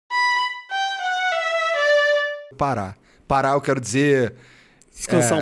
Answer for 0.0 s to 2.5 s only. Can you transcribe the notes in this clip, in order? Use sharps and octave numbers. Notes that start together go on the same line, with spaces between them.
B5
G5
F#5
E5
D5